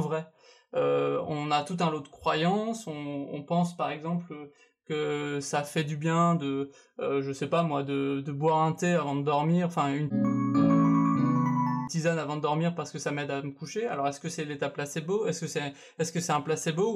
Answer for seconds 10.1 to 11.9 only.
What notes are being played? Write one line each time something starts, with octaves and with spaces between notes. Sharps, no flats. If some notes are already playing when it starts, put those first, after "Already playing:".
Already playing: B2 G#3 C#4
C#6
E3 A3 C#4 D6
C#6
B5
C#6
D6
C#3 E3 B3 D4 C#6
C#6
B5
B5
B5
A5